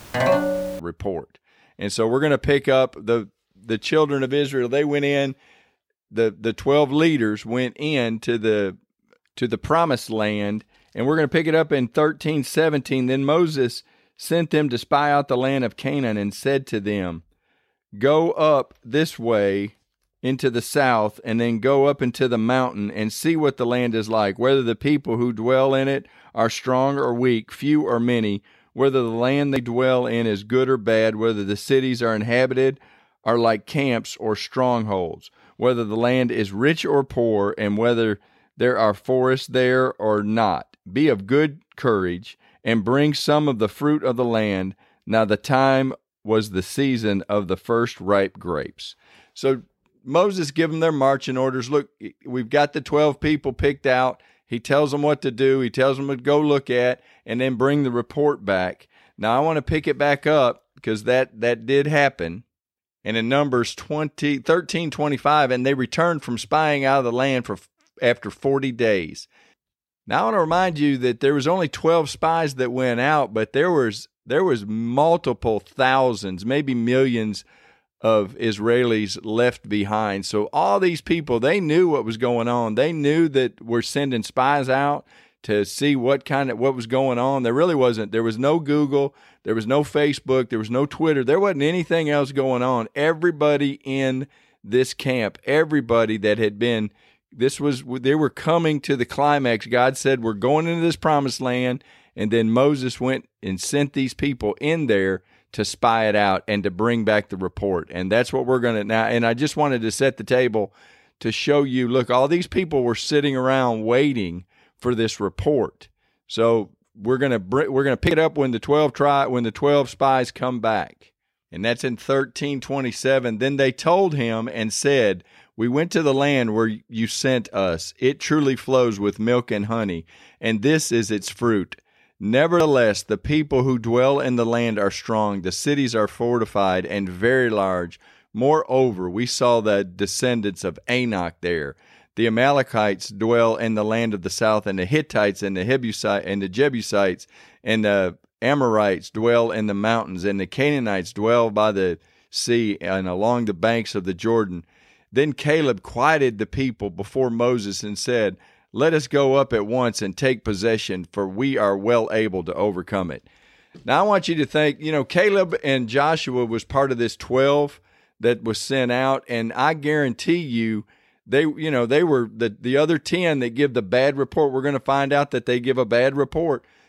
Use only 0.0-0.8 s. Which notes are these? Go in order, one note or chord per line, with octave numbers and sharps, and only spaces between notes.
B2
C3
F#3
D4